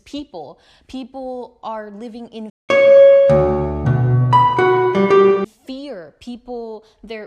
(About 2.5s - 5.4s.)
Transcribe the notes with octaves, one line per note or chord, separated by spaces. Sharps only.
C#5
D2
B2
B5
F#4
G3
G4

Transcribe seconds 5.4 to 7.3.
fear. People, their